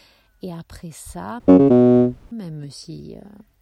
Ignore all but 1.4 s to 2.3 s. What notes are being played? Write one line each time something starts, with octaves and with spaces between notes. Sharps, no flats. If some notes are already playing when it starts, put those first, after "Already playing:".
F#2
C#3
B2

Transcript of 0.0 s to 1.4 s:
Et après ça,